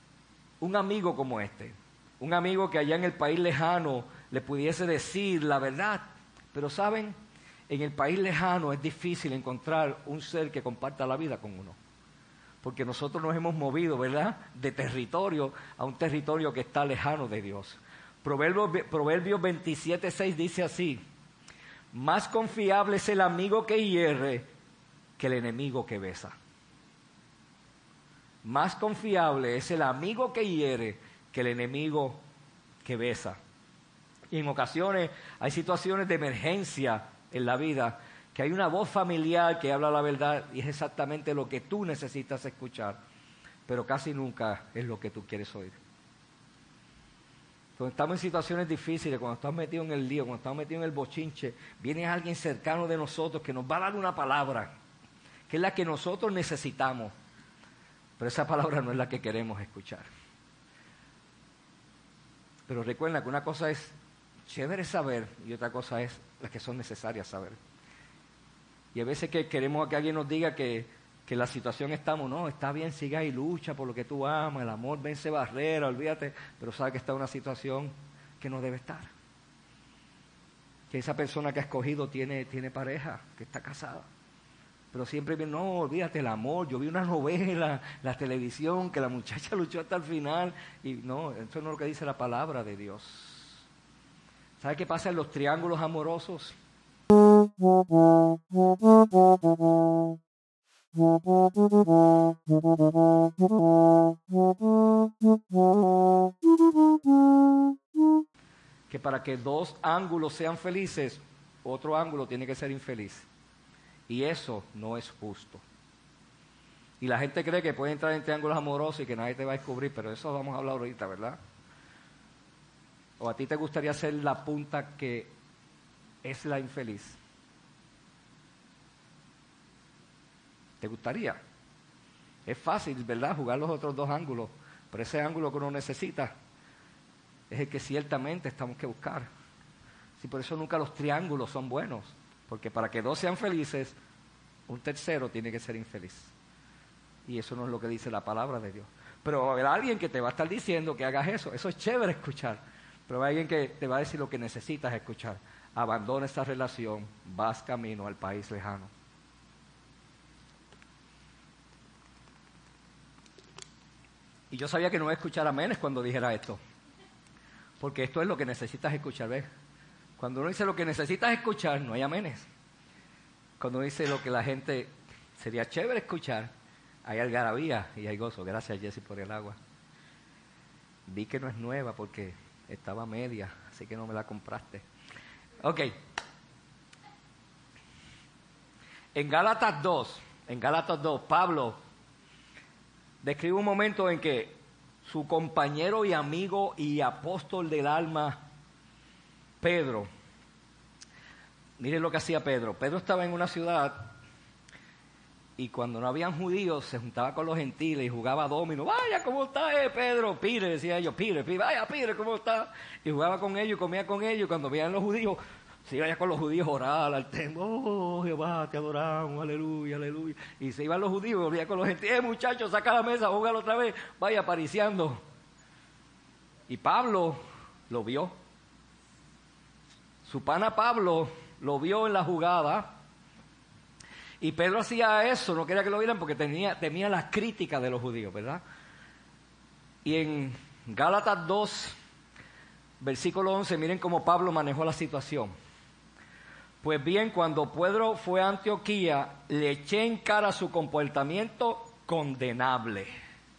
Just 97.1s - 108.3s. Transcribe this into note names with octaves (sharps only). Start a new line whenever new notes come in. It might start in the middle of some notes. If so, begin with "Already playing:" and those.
Already playing: G#3
F#3
E3
F#3
A3
F#3
E3
E3
E3
F#3
G#3
G#3
E3
D#3
E3
D#3
E3
F#3
A3
E3
F#3
A3
A3
F#3
G#3
F#3
E4
E4
D#4
C#4
D#4